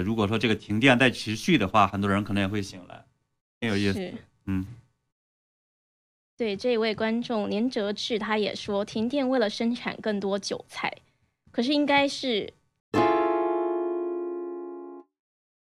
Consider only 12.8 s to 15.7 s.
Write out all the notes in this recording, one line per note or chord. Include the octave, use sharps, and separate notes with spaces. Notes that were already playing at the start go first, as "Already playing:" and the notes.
C#4 E4 F4 G#4 A4